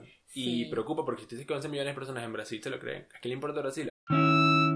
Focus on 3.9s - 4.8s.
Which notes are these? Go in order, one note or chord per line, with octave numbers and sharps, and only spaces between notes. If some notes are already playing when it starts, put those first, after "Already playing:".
D#3 C#4 E4 E6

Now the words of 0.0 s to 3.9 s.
Y Sí. preocupa porque tú dices que 11 millones de personas en Brasil se lo creen. ¿A qué le importa Brasil?